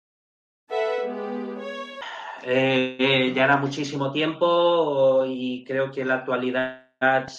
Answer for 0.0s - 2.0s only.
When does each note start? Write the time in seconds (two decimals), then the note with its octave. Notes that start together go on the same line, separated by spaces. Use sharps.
0.70 A4 B4 E5 F#5
1.04 G#3 B3 G4
1.58 C#5